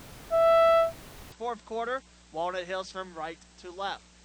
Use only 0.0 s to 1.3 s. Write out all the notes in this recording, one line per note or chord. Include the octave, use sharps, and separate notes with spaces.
E5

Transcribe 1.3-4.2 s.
fourth quarter. Walnut Hills from right to left.